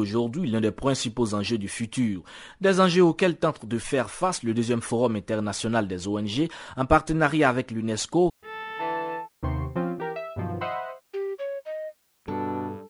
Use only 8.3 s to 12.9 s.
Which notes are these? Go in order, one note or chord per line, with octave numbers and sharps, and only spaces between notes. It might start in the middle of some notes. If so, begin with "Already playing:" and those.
A4
D3 E3 A5
D#2 C3 B3 C4 C6 C#6
F3 C4 C#4 F4
E3 G4 A#4
E5
G2 B2 D#3 F3 F#3
C5 D#5 E5 F#5 B5 C6
G4
C#5
D#5
G2 B2 D4 A4